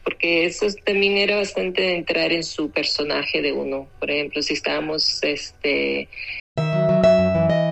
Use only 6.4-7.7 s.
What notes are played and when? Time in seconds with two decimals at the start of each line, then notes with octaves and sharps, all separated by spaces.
6.58 D#3 E5
6.73 F#3
6.89 F#3
7.03 F#2 E5
7.19 F#2
7.35 E3
7.50 D#5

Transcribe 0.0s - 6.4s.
porque eso también era bastante entrar en su personaje de uno. Por ejemplo, si estábamos este,